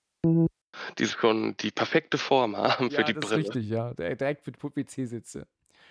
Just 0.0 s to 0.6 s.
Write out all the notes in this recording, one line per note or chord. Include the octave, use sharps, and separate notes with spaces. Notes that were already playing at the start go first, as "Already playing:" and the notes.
E3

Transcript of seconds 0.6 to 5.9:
die schon die perfekte Form haben für Ja, die das ist Brille. richtig, ja. Di- Direkt für PVC-Sitze.